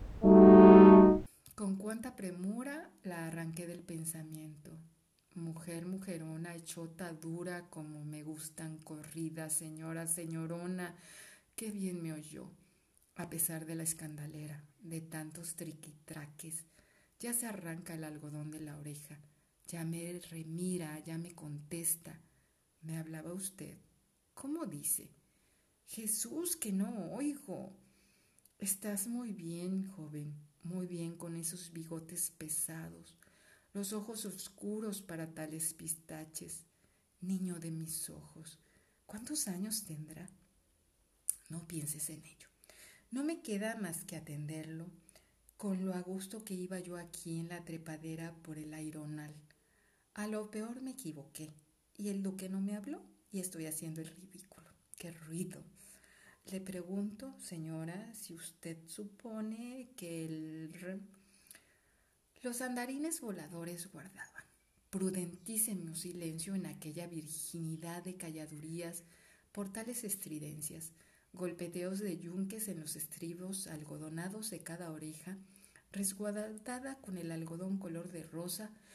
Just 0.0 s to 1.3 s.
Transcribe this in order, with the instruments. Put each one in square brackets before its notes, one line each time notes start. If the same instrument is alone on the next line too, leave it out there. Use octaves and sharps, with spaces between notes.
[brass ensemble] G3 A3 D#4 F#4